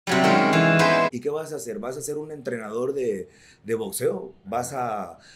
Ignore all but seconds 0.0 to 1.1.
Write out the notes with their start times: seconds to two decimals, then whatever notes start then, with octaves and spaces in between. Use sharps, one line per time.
0.07 C3 F#3 G3
0.24 D#3 G#3 C#4
0.53 E3
0.79 G#3 B3 B4 C5